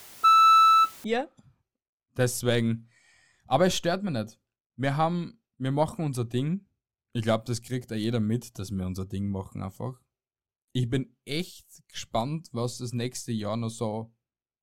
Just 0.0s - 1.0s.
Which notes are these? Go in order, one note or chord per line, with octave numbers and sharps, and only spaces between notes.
E6